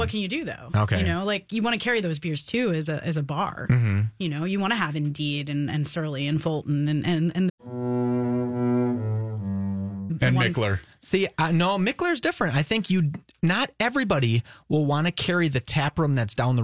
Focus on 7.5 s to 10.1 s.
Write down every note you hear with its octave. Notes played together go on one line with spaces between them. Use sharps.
B2
B2
A2
G2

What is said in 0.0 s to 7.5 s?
What can you do though? Okay. you know, like you want to carry those beers too as a as a bar. Mm-hmm. You know, you want to have Indeed and, and Surly and Fulton and and and,